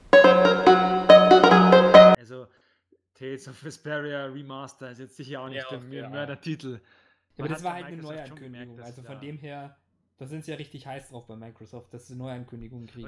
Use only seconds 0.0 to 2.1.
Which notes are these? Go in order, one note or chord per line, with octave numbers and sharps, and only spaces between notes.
C#5
F#3 C5
A#4
F#3 F#4
F#3 D#5
F#4
A#4
F#3 G#4
C5
F#3 D#5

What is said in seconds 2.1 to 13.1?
Also Tales of Vesperia Remaster ist jetzt sicher auch nicht Ja, der ja. Mördertitel. Ja, aber das war halt eine Neuankündigung. gemerkt, also von da- dem her, da sind sie ja richtig heiß drauf bei Microsoft, dass sie Neuankündigungen Aber kriegen.